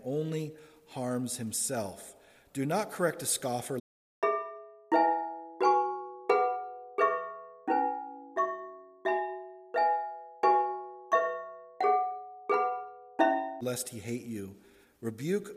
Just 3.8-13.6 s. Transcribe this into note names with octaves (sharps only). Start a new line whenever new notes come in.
G#4 E5 B5
E4 B4 E5 G#5
F#4 B4 G#5 C#6
G#4 B4 F#5 B5
G#4 B4 E5 C#6
C#4 E4 B4 G#5
F#4 E5 C#6
F#4 E5 G#5 B5
B4 E5 G#5
F#4 B4 E5 G#5 C#6
B4 E5 C#6
G#4 C#5 F#5
G#4 B4 F#5 B5
C#4 E4 C#5 E5 B5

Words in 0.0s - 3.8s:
only harms himself. Do not correct a scoffer,